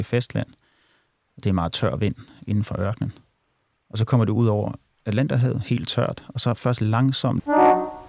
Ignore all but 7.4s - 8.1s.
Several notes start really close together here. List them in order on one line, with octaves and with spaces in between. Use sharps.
D4 D#4 F#3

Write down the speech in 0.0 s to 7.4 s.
fastland. Det er meget tør vind inden for ørkenen. Og så kommer det ud over Atlanterhavet, helt tørt, og så først langsomt,